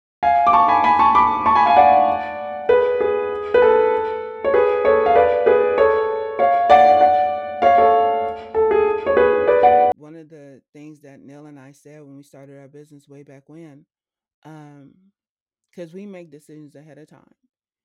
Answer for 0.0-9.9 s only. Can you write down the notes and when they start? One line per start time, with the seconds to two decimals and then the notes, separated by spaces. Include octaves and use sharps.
0.23 F5 G#5
0.47 D6
0.53 A5 C#6
0.68 G#5 B5
0.84 G#5 B5
0.99 A5 C#6
1.15 B5 D6
1.46 A5 C#6
1.55 G#5 B5
1.66 F5 G#5
1.76 D5 F#5
2.69 G#4 B4
3.01 G#4
3.54 B4
3.62 A4
4.44 C#5
4.54 G#4 B4
4.84 A4 C#5
5.06 F5
5.15 B4 D5
5.46 G#4 B4
5.78 A4 C#5
6.39 C#5 F5
6.70 D5 F#5
7.01 D5 F#5
7.62 C#5 F5
7.78 A4 C#5
8.54 A4
8.71 G#4
9.06 C#5
9.17 G#4 B4
9.47 B4 D5
9.63 D5 F#5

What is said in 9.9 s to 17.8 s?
One of the things that Neil and I said when we started our business way back when, um, because we make decisions ahead of time.